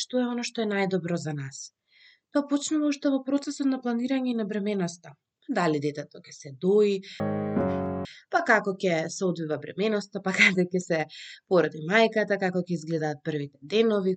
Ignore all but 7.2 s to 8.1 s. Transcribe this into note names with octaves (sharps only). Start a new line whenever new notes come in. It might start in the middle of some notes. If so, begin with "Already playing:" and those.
Already playing: G#2 D#3 G#3 C#5 D#5
F#2 C#3 F#3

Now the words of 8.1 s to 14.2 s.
па како ќе се одвива бременоста, па каде ќе се породи мајката, како ќе изгледаат првите денови,